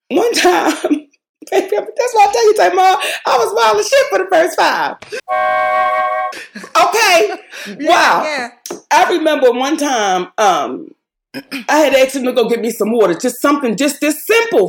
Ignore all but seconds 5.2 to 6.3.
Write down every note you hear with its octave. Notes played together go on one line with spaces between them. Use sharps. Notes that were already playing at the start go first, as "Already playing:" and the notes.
C5 D#5 F#5 C#6